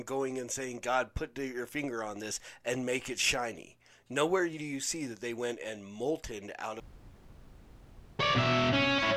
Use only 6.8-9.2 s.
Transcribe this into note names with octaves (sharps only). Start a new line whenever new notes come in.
C#5 D5
B2 E5
C#4
E4 C#5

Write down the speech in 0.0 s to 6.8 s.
going and saying, God, put your finger on this and make it shiny. Nowhere do you see that they went and molten out